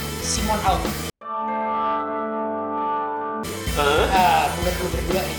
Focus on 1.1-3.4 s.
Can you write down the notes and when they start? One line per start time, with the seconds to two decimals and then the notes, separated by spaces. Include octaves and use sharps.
1.21 A3 D5
1.41 D3
1.48 C5
1.60 G2
1.73 E5
1.80 D4
1.99 A3 E5
2.19 D3
2.39 G2
2.58 D4
2.77 D4 D5
2.97 G3
3.16 A2